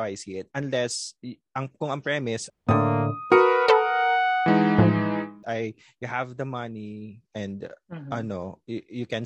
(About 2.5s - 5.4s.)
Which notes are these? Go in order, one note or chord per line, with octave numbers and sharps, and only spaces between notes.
A2 D3 A#3 D#6
F#4 A#4 B4 D#6 C#7
A4 B4 F#5
E3 G#3 D#4
A2 F3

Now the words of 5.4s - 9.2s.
ay you have the money and mm-hmm. ano, you, you can